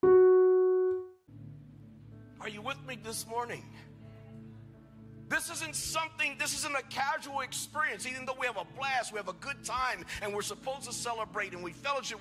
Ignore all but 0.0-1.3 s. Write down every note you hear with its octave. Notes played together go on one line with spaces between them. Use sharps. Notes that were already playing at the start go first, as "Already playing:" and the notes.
F#4